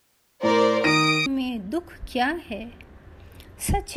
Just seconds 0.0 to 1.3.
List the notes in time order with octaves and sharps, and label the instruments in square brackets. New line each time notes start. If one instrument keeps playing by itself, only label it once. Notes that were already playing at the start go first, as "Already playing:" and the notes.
[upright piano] A2 [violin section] A#4 C5 D5
[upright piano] D#3 A#6 D#7 [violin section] D#6 D7